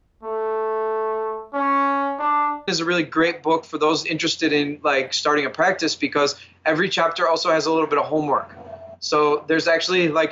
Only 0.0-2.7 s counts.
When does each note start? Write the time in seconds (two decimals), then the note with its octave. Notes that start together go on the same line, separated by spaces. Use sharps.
0.23 A3
1.54 C#4
2.19 D4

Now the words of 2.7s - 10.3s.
is a really great book for those interested in like starting a practice because every chapter also has a little bit of homework. So there's actually like